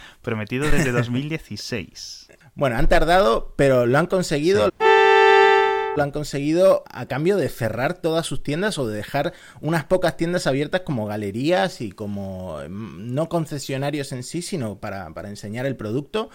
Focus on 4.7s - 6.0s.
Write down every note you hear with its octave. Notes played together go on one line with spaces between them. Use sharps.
G4 A4